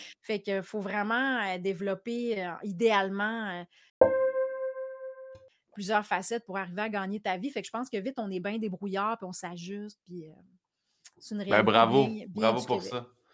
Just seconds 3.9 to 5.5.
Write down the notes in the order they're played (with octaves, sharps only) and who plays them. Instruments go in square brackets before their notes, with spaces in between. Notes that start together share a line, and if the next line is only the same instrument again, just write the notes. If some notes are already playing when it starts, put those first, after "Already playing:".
[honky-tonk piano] C5